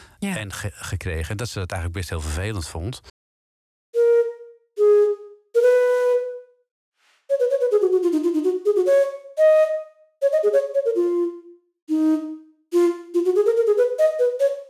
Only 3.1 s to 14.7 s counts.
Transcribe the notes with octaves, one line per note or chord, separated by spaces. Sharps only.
A#4
G#4
A#4
B4
C#5
B4
C#5
B4
G#4
F#4
F#4
F4
D#4
F4
D#4
F#4
G#4
F#4
C#5
D#5
C#5
D#5
G#4
C#5
C#5
A#4
F4
D#4
F4
F4
F#4
G#4
A#4
A#4
G#4
B4
D#5
B4
C#5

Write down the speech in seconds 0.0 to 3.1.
Ja. en ge- gekregen. En dat ze het eigenlijk best heel vervelend vond.